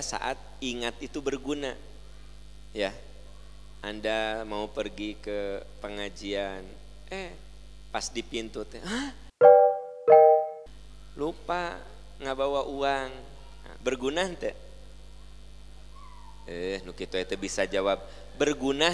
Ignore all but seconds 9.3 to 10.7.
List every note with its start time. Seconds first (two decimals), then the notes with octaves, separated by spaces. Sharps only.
9.41 B4 D5 G5
10.08 A#4 D#5 G5